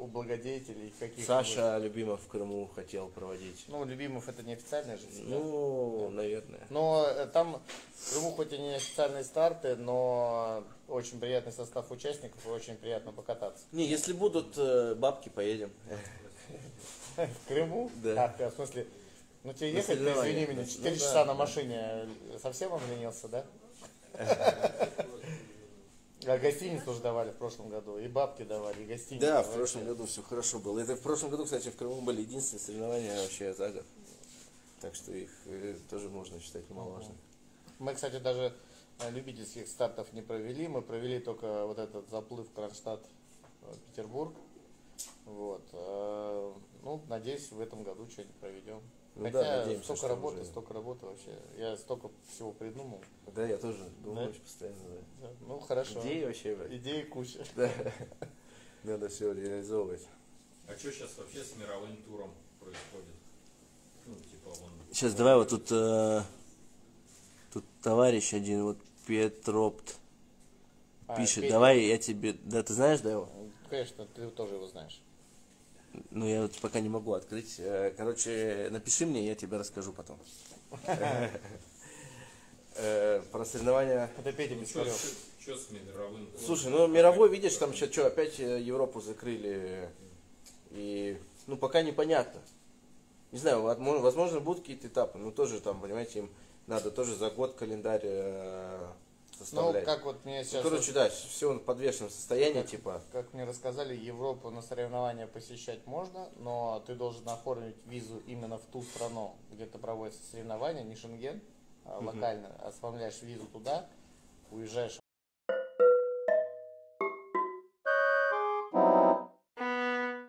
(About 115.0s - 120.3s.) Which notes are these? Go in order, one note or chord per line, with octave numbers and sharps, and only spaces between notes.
C5
B4
D#5
G4
F#4
C#5 D#5 F#6 G6
G#4 C6 D6
F#3 G3 B3 C4 D#4 E4
B3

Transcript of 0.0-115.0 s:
у благодетелей каких Саша Любимов в Крыму хотел проводить. Ну, Любимов это не официальный же. всегда. Ну, наверное. Но э, там в Крыму хоть и не официальные старты, но очень приятный состав участников и очень приятно покататься. Не, если будут э, бабки, поедем. В Крыму? Да. А, ты, в смысле, ну тебе На ехать, ты, извини меня, Ну 4 да, часа на да. машине, э, совсем обленился, да? А гостиницу уже давали в прошлом году, и бабки давали, и гостиницу. Да, в прошлом году все хорошо было. Это в прошлом году, кстати, в Крыму были единственные соревнования вообще за год. Так что их э, тоже можно считать немаловажными. Мы, кстати, даже э, любительских стартов не провели. Мы провели только вот этот заплыв Кронштадт-Петербург. Вот. э, Ну, надеюсь, в этом году что-нибудь проведем. Ну Хотя да, надеемся, столько работы, уже- столько работы вообще. Я столько всего придумал. Да, я тоже думаю Да? очень постоянно. да. Да, Ну, хорошо. Идеи вообще. Идеи куча. Да. Надо все реализовывать. А что сейчас вообще с мировым туром происходит? Ну, типа он... Сейчас давай вот тут, э, тут товарищ один, вот Петропт, А, пишет, Петя, давай я тебе, да ты знаешь, да его? Конечно, ты тоже его знаешь. Ну я вот пока не могу открыть. Э, Короче, напиши мне, я тебе расскажу потом. Э, Про соревнования. Это Петя Ну, что, Бескарев. с мировым туром? Слушай, ну мировой, видишь, там сейчас что, опять э, Европу закрыли. И, ну, пока непонятно. Не знаю, возможно, возможно, будут какие-то этапы, но тоже там, понимаете, им надо тоже за год календарь э, Ну, как вот мне Ну, сейчас... короче, да, все в подвешенном состоянии, Как- типа. Как мне рассказали, Европу на соревнования посещать можно, но ты должен оформить визу именно в ту страну, где ты проводятся соревнования, не Шенген, а локально. Оформляешь визу туда, уезжаешь